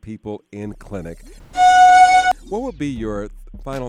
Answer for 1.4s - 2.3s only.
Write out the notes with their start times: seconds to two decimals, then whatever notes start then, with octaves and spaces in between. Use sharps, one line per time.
1.56 F#5
1.90 F#5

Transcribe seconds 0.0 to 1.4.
people in clinic.